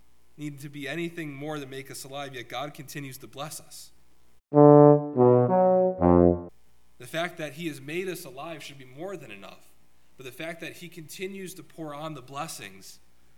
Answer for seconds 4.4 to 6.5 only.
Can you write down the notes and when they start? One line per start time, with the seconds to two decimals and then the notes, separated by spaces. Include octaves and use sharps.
4.54 D3
5.16 B2
5.49 F#3
6.00 F2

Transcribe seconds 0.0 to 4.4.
need to be anything more to make us alive, yet God continues to bless us.